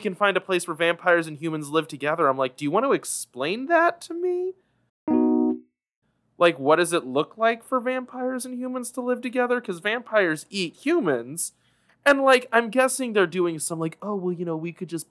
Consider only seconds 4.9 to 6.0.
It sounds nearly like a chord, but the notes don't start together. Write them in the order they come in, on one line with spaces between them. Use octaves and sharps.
D#4 B3 F#4